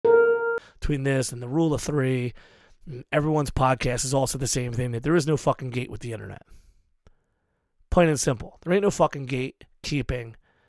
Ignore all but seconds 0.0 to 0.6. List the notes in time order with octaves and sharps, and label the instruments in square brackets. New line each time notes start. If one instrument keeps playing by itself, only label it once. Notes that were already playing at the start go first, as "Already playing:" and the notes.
[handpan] A#4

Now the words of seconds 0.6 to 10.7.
between this and the rule of three everyone's podcast is also the same thing that there is no fucking gate with the internet. Plain and simple. There ain't no fucking gate keeping